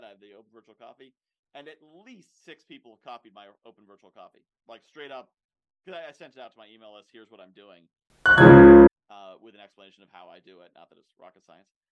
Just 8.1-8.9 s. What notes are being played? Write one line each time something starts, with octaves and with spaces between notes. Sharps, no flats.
F#6
C#2 C#3 F3 G#6